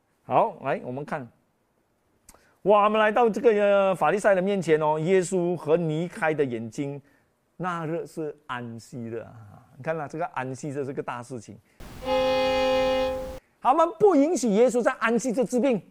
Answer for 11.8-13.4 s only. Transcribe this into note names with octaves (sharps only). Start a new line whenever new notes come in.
C4 G#4